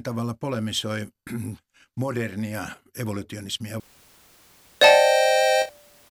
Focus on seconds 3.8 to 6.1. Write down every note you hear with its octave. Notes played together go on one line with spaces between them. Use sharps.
C5 D5 D#5 F#5 G5 A5